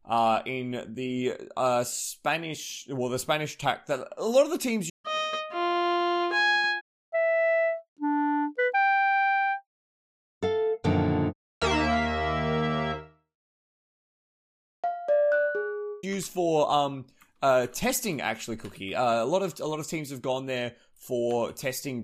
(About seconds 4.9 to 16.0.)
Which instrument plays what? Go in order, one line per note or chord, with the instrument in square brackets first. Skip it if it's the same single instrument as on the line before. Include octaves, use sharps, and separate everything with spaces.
[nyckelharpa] D#5
F4
G#5
[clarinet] E5
D4
B4
G5
[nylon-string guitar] A4 F5
F#2 A#2 D3 D#3 F3
[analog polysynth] D#2 A#3 E5
[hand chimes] F5
D5
F#6
G#4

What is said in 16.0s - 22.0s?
use for um, uh, testing. Actually, Cookie, uh, a lot of a lot of teams have gone there for testing,